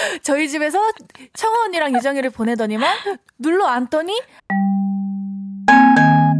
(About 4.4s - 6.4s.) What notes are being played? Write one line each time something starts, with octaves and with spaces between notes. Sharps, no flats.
G3
A#3 C4 G#5
D#3 G#5